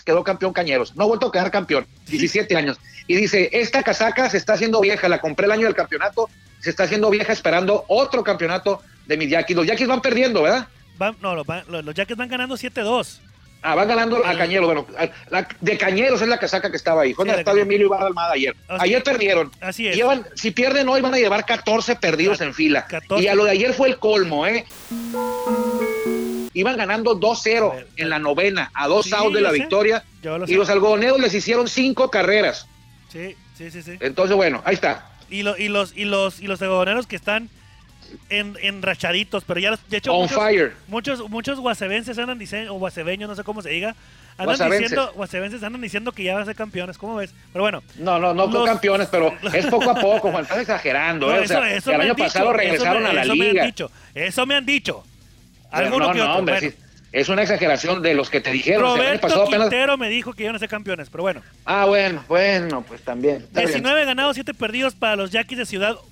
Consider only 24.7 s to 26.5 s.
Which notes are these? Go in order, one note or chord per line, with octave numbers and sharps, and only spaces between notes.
A#3
B4 A5 B5
A3 A#3 B4 A#5 D#6
A4 D6 G#6 C#7
A#3 F#4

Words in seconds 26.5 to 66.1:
Iban ganando A 2-0 ver, en la novena, a dos Sí, outs de la sé. victoria. Lo Y los algodoneros les hicieron cinco carreras. Sí, sí, sí, sí. Entonces, bueno, ahí está. Y, lo- y los y los y los algodoneros que están en, en rachaditos, pero ya de hecho On muchos, fire. muchos muchos guasevenses andan diciendo o guaseveños, no sé cómo se diga, andan Guasavenses. diciendo guasevenses andan diciendo que ya van a ser campeones, ¿cómo ves? Pero bueno, No, no, no son Los- campeones, pero es poco a poco, Juan, estás exagerando. no, ¿eh? O eso, sea, eso el me año dicho, pasado regresaron me- a la eso me liga. han dicho, eso me han dicho. Alguno no, que no, otro. hombre, bueno. sí, es una exageración de los que te dijeron. o sea, el año Roberto pasado apenas- Quintero me dijo que iban a ser campeones, pero bueno. Ah, bueno, bueno, pues también. está bien. 19 ganados, 7 perdidos para los Yaquis de Ciudad